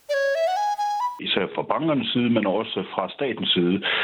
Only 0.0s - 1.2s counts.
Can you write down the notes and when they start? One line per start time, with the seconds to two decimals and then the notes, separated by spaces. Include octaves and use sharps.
0.09 D5
0.14 C#5
0.35 E5
0.47 F#5
0.57 G#5
0.78 G#5
1.00 B5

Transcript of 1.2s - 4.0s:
især fra bankernes side, men også fra statens side,